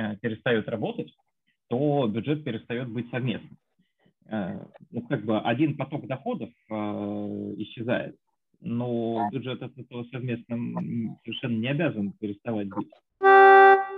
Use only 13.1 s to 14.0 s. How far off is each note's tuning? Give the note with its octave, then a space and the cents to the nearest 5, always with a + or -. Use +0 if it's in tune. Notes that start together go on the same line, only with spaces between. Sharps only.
C#4 +0 G4 -10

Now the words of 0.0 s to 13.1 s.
перестает работать, то бюджет перестает быть совместным. Э, ну, как бы один поток доходов э, исчезает, но бюджет от этого совместным совершенно не обязан переставать быть.